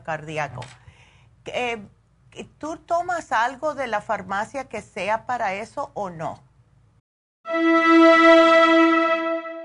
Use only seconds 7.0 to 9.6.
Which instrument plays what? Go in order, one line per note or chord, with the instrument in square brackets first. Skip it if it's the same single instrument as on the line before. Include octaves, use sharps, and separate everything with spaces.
[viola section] E4 E5